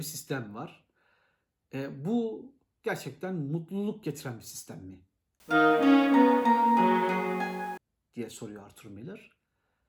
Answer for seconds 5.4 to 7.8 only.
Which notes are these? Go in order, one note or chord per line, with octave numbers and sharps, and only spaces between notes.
D#3 D#4 F5
C#4 C#5
B3 A#5
A#3 A#5
F#3 G#4
G#4
G#5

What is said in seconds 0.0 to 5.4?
bir sistem var. E, bu gerçekten mutluluk getiren bir sistem mi